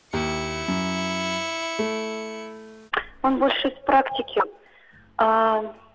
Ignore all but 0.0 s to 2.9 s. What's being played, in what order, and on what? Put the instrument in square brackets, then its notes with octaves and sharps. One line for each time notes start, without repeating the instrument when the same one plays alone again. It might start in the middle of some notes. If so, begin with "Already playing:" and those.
[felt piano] D#2 [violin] E4 C#7
[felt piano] F#2
A3